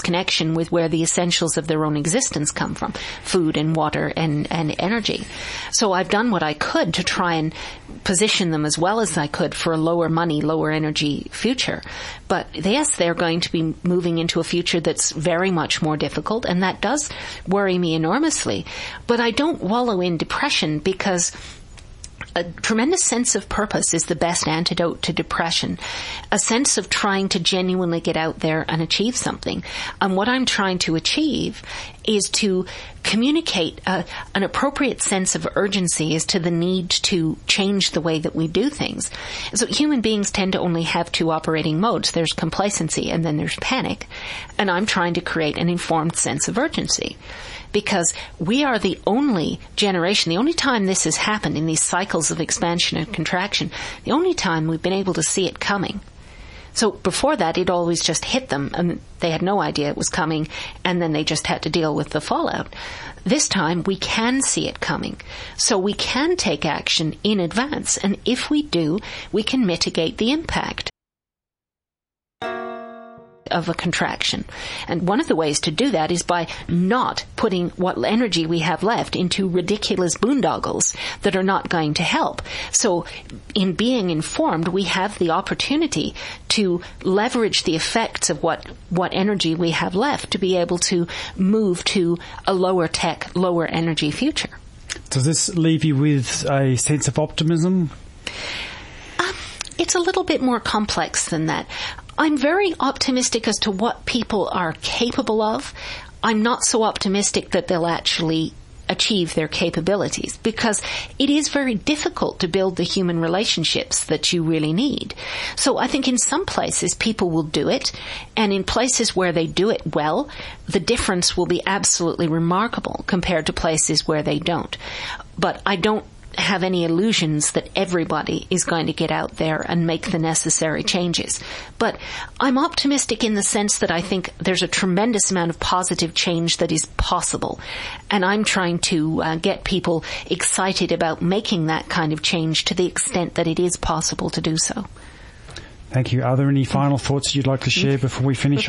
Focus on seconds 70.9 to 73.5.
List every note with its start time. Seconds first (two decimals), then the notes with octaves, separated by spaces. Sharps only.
72.42 A#3 F#4 E5 F#5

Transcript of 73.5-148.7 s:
of a contraction. And one of the ways to do that is by not putting what energy we have left into ridiculous boondoggles that are not going to help. So in being informed, we have the opportunity to leverage the effects of what, what energy we have left to be able to move to a lower tech, lower energy future. Does this leave you with a sense of optimism? Um, it's a little bit more complex than that. I'm very optimistic as to what people are capable of. I'm not so optimistic that they'll actually achieve their capabilities because it is very difficult to build the human relationships that you really need. So I think in some places people will do it and in places where they do it well, the difference will be absolutely remarkable compared to places where they don't. But I don't have any illusions that everybody is going to get out there and make the necessary changes. But I'm optimistic in the sense that I think there's a tremendous amount of positive change that is possible. And I'm trying to uh, get people excited about making that kind of change to the extent that it is possible to do so. Thank you. Are there any final thoughts you'd like to share before we finish